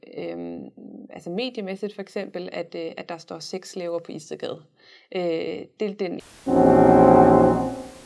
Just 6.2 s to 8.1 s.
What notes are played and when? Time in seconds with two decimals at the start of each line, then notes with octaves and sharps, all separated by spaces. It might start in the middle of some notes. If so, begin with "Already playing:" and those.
6.47 A#1 E2 C4 C#4 D#4 F#4